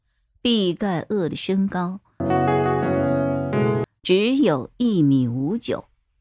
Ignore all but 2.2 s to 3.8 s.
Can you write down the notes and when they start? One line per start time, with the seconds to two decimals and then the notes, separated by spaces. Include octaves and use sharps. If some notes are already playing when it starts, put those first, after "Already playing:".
Already playing: F#2 C#3 F#3 B3 E4
2.30 F#4
2.48 G#4
2.66 F#4
2.83 F#2 C#3 F#3 B3 C#4 E4
3.53 B2 G#3 A3 E4 A4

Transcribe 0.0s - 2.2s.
毕盖厄的身高